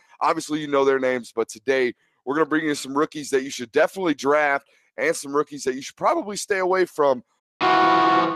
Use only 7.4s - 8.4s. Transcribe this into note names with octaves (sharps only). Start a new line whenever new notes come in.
E3 F3 F#4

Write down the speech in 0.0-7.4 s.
Obviously, you know their names, but today we're going to bring you some rookies that you should definitely draft and some rookies that you should probably stay away from